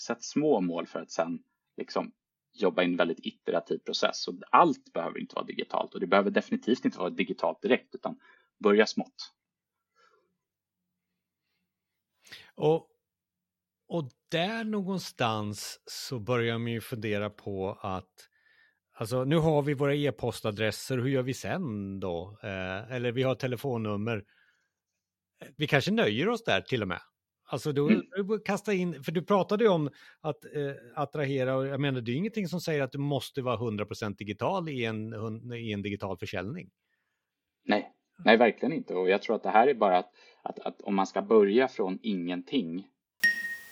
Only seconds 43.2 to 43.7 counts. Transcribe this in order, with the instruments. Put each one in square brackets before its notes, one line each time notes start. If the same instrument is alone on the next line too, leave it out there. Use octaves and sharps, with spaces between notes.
[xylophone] A#6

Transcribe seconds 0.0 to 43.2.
sätt små mål för att sen liksom jobba i en väldigt iterativ process. Och allt behöver inte vara digitalt och det behöver definitivt inte vara digitalt direkt utan börja smått. Och, och där någonstans så börjar man ju fundera på att Alltså nu har vi våra e-postadresser, hur gör vi sen då? Eh, eller vi har telefonnummer. Vi kanske nöjer oss där till och med. Alltså du, mm. kasta in, för du pratade ju om att eh, attrahera och jag menar det är ingenting som säger att du måste vara 100% digital i en, i en digital försäljning. Nej, nej verkligen inte och jag tror att det här är bara att, att, att om man ska börja från ingenting